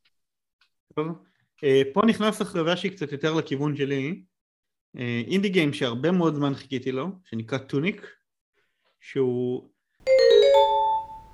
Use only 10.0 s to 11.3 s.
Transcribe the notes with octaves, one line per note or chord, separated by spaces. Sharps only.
C5
A#4
G#4
C#5
A5